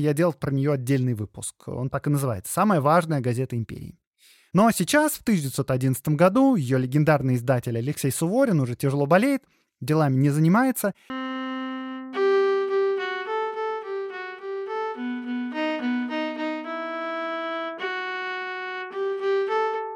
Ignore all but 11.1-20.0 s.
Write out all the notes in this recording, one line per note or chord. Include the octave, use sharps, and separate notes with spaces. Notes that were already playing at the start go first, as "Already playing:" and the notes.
Already playing: C4
G4
G4
F#4
A4
A4
G4
F#4
G4
A4
B3
B3
D#4
B3
D#4
D#4
E4
F#4
G4
G4
A4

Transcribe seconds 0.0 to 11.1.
я делал про нее отдельный выпуск. Он так и называется «Самая важная газета империи». Но сейчас, в 1911 году, ее легендарный издатель Алексей Суворин уже тяжело болеет, делами не занимается,